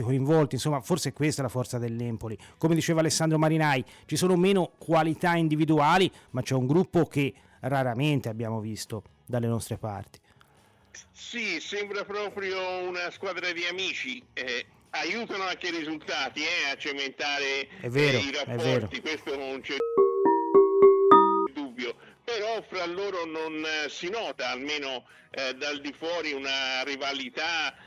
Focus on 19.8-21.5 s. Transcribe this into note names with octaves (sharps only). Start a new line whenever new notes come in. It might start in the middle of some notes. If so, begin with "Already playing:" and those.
Already playing: A#4
G4
E4
G4
G4
E4 D#6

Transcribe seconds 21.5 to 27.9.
dubbio però fra loro non eh, si nota, almeno eh, dal di fuori, una rivalità,